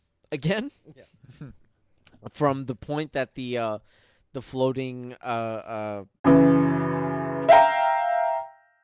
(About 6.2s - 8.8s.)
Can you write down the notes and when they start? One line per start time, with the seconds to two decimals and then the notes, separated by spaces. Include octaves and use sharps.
6.24 F#2 C#3 E3
7.49 E5 F5 G5 A#5